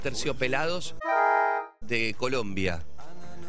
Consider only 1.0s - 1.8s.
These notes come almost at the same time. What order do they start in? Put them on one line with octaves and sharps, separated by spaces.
D#5 E4 G5 A#4 G#4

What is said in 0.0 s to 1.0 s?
Terciopelados